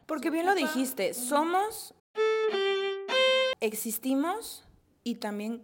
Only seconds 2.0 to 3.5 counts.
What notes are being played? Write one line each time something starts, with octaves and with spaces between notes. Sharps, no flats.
A4
G4
C5